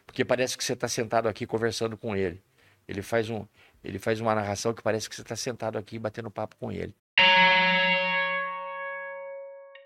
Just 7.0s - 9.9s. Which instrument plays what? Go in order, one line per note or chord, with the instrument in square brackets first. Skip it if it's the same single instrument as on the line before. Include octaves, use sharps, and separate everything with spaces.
[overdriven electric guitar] C#5 A#5